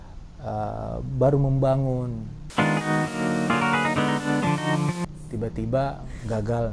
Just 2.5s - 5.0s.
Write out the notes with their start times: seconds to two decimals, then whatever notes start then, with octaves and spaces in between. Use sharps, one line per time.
2.58 D#3 G#3 B3 D4 F4
2.77 G#4
2.81 D#4 F#4
3.04 D3 F#3 A#3
3.50 D3 F#3 A#3 F4 G#4
3.61 F#4 A#4
3.73 G#4 B4
3.85 D#4
3.96 D3 G#3 B3 D#4
4.08 D#4
4.20 D4
4.42 D3 F3 G#3 D4
4.58 D#4 F#4
4.89 F3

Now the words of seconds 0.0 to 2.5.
uh, baru membangun